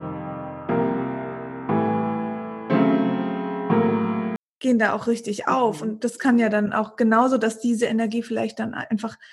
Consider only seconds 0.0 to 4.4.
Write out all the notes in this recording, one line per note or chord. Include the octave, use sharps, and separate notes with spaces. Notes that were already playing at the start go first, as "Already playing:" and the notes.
Already playing: F2 C3 D#3 G3 C4
C2 C3 F3 A#3
A2 E3 G3
C#3 F#3 A3 C4
A2 F#3 A#3